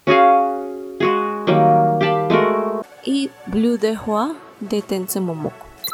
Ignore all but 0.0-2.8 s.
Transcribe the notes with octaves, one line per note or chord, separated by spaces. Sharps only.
C#4 F#4 G#4 F5
G#3 F#4 G#4
D#3 F#3 G3 A#3
G4 F5 A5 B5
G#3 A3 F#4 A#4